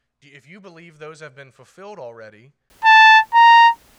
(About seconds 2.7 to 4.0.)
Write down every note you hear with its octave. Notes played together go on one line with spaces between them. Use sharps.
A5
A#5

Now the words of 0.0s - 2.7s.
If you believe those have been fulfilled already,